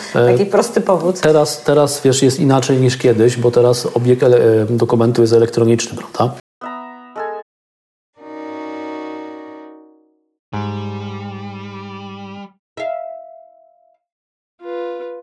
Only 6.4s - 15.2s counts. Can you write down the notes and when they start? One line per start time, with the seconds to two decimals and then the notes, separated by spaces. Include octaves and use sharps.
6.61 B3 E5 A#5
7.16 G#3 A4 G#5
8.20 C#4 D#4 F#4 A#4 D5
10.53 G#2 G3
12.77 E5 F5
14.61 F4 B4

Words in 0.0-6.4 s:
E, Taki prosty powód. Teraz, teraz wiesz, jest inaczej niż kiedyś, bo teraz obieg e, dokumentu jest elektroniczny, prawda?